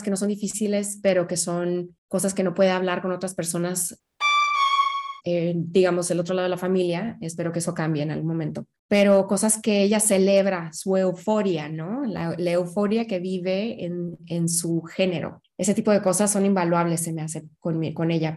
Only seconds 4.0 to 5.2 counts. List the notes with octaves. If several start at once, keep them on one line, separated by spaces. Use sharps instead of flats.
D6
C#6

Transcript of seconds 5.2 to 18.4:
eh, digamos, el otro lado de la familia. Espero que eso cambie en algún momento. Pero cosas que ella celebra, su euforia, ¿no? La, euforia que vive en, en su género. Ese tipo de cosas son invaluables, se me hace con, con ella.